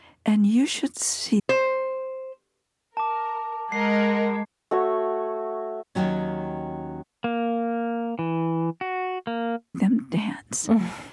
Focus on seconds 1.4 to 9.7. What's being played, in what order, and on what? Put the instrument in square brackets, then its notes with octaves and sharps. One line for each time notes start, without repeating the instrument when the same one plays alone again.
[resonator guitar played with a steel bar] C5
[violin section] A#4 [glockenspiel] A5 D6
[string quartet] G#3 [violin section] A#4 D#5 F#5 [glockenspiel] C7
[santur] A3 F#4 C#5
[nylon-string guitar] D#2 A#2 D#3 F#3 C#4
[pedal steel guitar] A#3
E3
F#4
A#3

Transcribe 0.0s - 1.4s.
And you should see